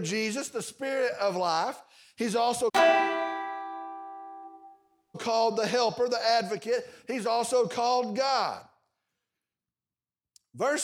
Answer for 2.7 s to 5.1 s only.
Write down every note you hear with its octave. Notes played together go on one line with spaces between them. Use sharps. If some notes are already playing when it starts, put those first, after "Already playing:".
E4 F#4 G4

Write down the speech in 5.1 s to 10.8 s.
called the Helper, the Advocate. He's also called God. Verse